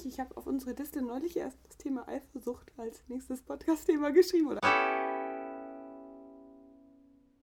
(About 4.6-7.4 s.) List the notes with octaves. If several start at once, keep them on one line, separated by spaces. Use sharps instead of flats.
B3 C#4 E4 G4 A4